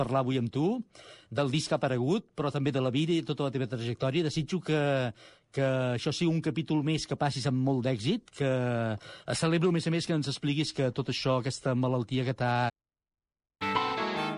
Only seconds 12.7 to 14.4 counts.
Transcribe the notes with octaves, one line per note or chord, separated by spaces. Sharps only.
G2 A4
B1 B3 C4 B5 C6
F#3 G#3 A#3 E4 F#4
D#3 A4